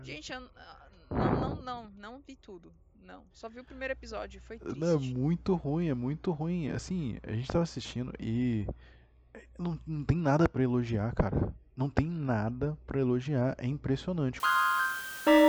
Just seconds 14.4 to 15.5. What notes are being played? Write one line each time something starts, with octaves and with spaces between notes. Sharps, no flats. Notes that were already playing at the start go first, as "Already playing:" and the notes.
C6 D#6 F6 F#6 G#6
G6
D#4 D5 A#5 D6 B6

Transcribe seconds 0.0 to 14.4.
Gente, eu ah, não, não, não, não vi tudo. Não, só vi o primeiro episódio, foi triste. Não, é muito ruim, é muito ruim. Assim, a gente tava assistindo e não, não tem nada pra elogiar, cara. Não tem nada pra elogiar. É impressionante